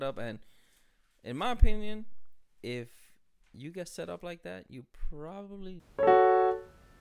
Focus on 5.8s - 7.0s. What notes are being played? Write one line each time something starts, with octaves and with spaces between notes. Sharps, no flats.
F#4 A4 C#5